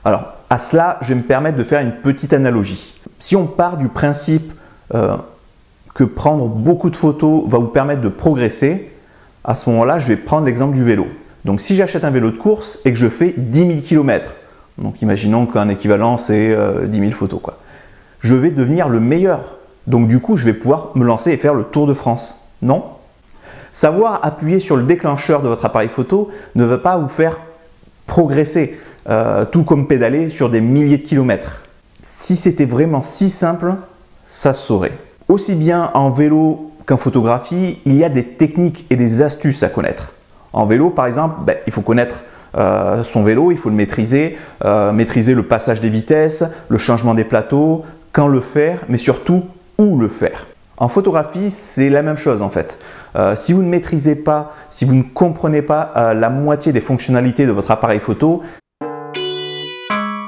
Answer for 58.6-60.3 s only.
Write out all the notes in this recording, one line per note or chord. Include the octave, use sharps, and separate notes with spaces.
D3 D4 A#4
F#4 B4
G#3 B5 C#6 D6 E6 G#6 D7